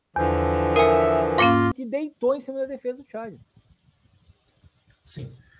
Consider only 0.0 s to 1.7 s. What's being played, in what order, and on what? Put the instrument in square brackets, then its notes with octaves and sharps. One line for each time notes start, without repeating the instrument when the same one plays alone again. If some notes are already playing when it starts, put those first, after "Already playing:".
[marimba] E2 [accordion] D3 E3 F3
[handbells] A#4 G#5 [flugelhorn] E5
[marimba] G#2 A#3 C#4 [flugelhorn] F4 [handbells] F5 D6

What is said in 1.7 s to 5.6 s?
que deitou em cima da defesa do Chargers. Sim.